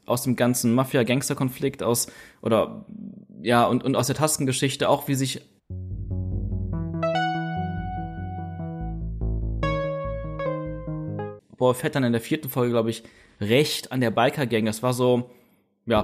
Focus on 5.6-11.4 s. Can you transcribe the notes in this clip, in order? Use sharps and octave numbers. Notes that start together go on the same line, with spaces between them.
F#2
G#1
F#2
G#1
F#2
E3
E3
E5
E3 F#5
E3
F#2
G#1
E3
F#2
E3
E3
A1
A1
A1
A1
D#3 C#5
D#3
A1
D#3
C#5
D#3 C5
A1
D#3
G#2
G#4